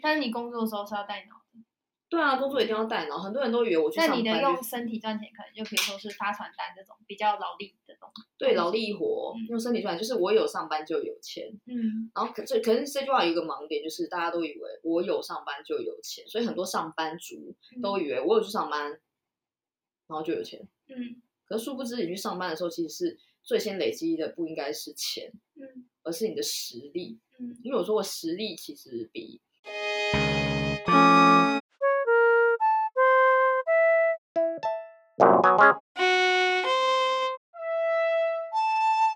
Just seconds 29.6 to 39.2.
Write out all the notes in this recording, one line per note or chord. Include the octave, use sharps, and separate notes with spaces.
G#4 D#5
C#2 D#3
F3 A3 C#4 D6 D#6
C#5
A#4
A5
C5
E5
E4
E5 A5
C2 F#2 A#2
F#3 B3 G#5
G#3 C#4 G#4
F#4
C5
E5
A5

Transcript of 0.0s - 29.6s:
但是你工作的时候是要带脑的。对啊，工作一定要带脑。很多人都以为我去上班。那你的用身体赚钱，可能就可以说是发传单这种比较劳力的东西。对，劳力活、嗯、用身体赚，就是我有上班就有钱。嗯，然后可这可是这句话有一个盲点，就是大家都以为我有上班就有钱，所以很多上班族都以为我有去上班，然后就有钱。嗯，可是殊不知，你去上班的时候，其实是最先累积的不应该是钱，嗯，而是你的实力。嗯，因为我说过，实力其实比